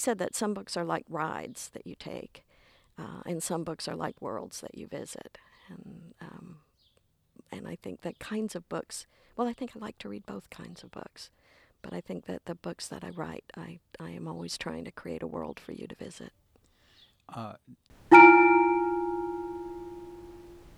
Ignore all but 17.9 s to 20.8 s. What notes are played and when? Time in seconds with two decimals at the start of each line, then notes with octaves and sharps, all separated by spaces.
18.12 E4 F4 G#5 A#5 F6 D7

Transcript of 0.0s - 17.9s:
said that some books are like rides that you take, uh, and some books are like worlds that you visit. And um, and I think that kinds of books. Well, I think I like to read both kinds of books, but I think that the books that I write, I I am always trying to create a world for you to visit. Uh,